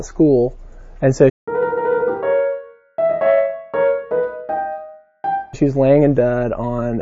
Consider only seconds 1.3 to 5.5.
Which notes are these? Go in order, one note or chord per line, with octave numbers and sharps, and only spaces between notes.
A#4
B4
A#4
B4
A#4
B4
A#4
B4
G4 A#4
A#4 C#5
E5
D#5
C#5 E5
A#4 C#5
B4 D#5
D#5 G5
G5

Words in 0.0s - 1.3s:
of school. And so